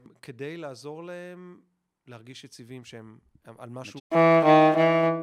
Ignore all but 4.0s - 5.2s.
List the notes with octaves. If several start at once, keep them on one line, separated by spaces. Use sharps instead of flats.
E3
D#3
E3